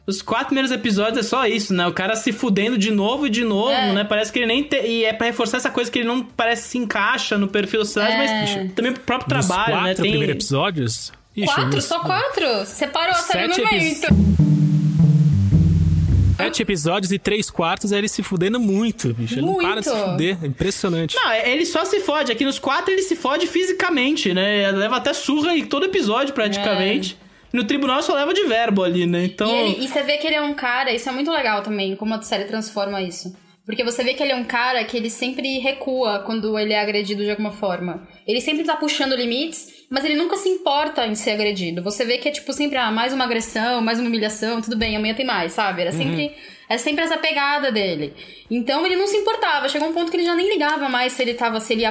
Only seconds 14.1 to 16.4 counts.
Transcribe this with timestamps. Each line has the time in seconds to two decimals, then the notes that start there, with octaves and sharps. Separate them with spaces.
14.11 E2 E3 G3 G#3
14.39 D3 D#3 G3 D4
14.99 D3 E3
15.32 G2
15.51 G#1 F2 D#3 F3
16.08 C2 F#2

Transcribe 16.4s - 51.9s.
sete episódios e três quartos é ele se fudendo muito, bicho. Ele não para de se Muito. fuder. É impressionante. Não, ele só se fode. Aqui nos quatro ele se fode fisicamente, né? Leva até surra em todo episódio, praticamente. No tribunal só leva de verbo ali, né? Então. E, ele- e você vê que ele é um cara, isso é muito legal também, como a série transforma isso. Porque você vê que ele é um cara que ele sempre recua quando ele é agredido de alguma forma. Ele sempre tá puxando limites, mas ele nunca se importa em ser agredido. Você vê que é tipo sempre, ah, mais uma agressão, mais uma humilhação, tudo bem, amanhã tem mais, sabe? Era sempre, é sempre essa pegada dele. Então ele não se importava. Chegou um ponto que ele já nem ligava mais se ele tava, se ele ia